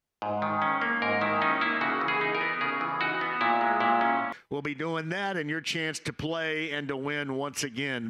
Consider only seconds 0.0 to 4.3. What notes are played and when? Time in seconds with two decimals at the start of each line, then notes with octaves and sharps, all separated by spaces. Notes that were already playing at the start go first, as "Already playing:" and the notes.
0.22 G#2
0.42 D#3
0.62 C#4
0.81 A#3
1.02 G#2 A#4
1.21 D#3 E4
1.42 C#4 D#4
1.61 A#3 E4
1.81 C#3 F#4
2.01 E3
2.08 G#4
2.21 D#4
2.35 A#4
2.41 B3
2.61 C#3 G#4
2.81 E3
3.01 D#4 F#4
3.21 B3
3.41 A#2 E4
3.61 G#3
3.80 A#2 E4
4.01 C#4